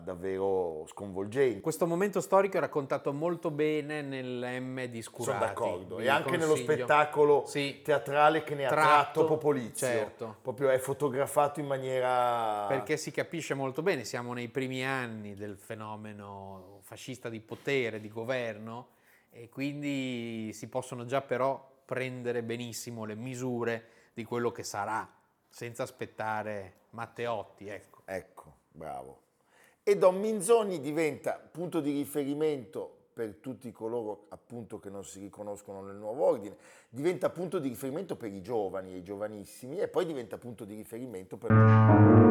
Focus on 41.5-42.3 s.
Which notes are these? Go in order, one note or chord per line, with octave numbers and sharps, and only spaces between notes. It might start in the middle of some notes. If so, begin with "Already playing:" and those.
Already playing: A2
G#2
A#2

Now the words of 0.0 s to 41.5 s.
davvero sconvolgente. Questo momento storico è raccontato molto bene nell'M di Scurati. Sono d'accordo, e anche consiglio. nello spettacolo sì. teatrale che ne ha tratto, tratto Popolizio. Certo. Proprio è fotografato in maniera... Perché si capisce molto bene, siamo nei primi anni del fenomeno fascista di potere, di governo, e quindi si possono già però prendere benissimo le misure di quello che sarà senza aspettare Matteotti, ecco. Ecco, bravo. E Don Minzoni diventa punto di riferimento per tutti coloro appunto che non si riconoscono nel nuovo ordine, diventa punto di riferimento per i giovani e i giovanissimi e poi diventa punto di riferimento per